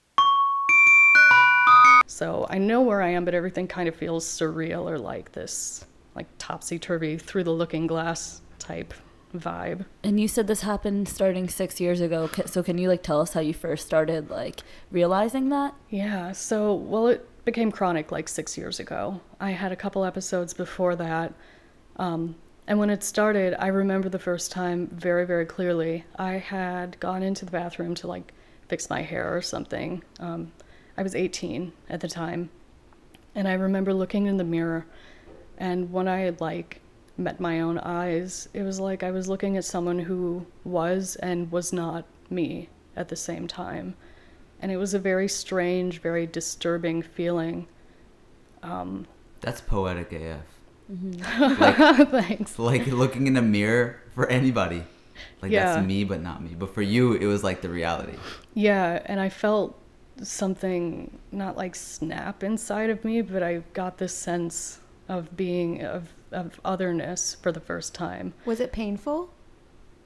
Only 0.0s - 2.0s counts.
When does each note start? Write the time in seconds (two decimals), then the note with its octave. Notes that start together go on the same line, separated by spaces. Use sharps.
0.18 C#6
0.69 D7
0.87 D7
1.15 F#6
1.31 B5
1.67 D#6
1.85 C#7